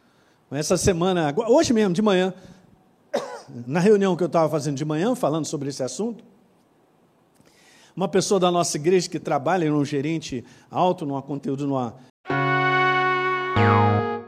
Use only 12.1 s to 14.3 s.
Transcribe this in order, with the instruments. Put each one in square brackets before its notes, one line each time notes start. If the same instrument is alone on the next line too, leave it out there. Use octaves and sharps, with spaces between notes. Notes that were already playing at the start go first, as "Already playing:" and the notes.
[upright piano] C#3 [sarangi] F#4 [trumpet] F#5
[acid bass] G#2 [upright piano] A#3 [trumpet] G#4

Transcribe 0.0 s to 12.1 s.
Essa semana, hoje mesmo, de manhã, na reunião que eu estava fazendo de manhã, falando sobre esse assunto, uma pessoa da nossa igreja que trabalha num gerente alto, num conteúdo numa,